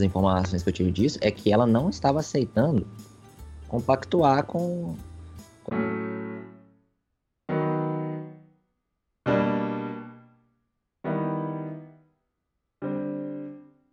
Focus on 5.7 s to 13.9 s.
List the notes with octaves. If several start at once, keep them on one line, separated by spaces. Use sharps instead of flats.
A2 F#3 A3 C#4
D#3 F#3 B3
B2 G3 A#3 D4
D#3 G3 B3 E4
D3 G3 C4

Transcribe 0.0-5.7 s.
informações que eu tive disso é que ela não estava aceitando compactuar com com